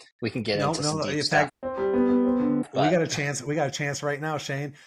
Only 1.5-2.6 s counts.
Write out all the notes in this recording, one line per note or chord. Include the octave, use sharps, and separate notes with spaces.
C4
G3
B3
B3
C4
D3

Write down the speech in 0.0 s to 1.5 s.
we can get No, into no, some no. deep In stuff.